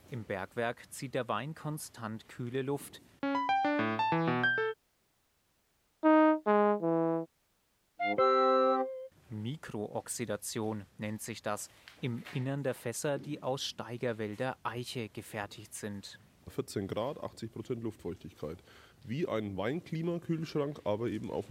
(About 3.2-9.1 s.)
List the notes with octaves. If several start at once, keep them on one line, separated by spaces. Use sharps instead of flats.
C#4
B5
G5
D4
A2
A5
E3
B2
G6
A4
D#4
G#3
E3
G#2 F5
C4 G4 C5 E6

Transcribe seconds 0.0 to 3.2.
Im Bergwerk zieht der Wein konstant kühle Luft.